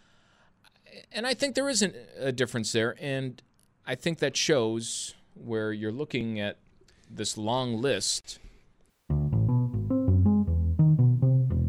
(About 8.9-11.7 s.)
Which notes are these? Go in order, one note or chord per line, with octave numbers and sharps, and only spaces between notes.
D2
A1
B2
G#1
C4
F#2
G#3
E2
D#3
B2
C3
E1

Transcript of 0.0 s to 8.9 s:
And I think there isn't a difference there, and I think that shows where you're looking at this long list